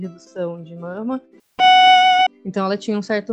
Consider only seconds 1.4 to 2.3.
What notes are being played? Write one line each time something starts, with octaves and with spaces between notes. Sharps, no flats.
F#5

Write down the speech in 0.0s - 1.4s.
redução de mama,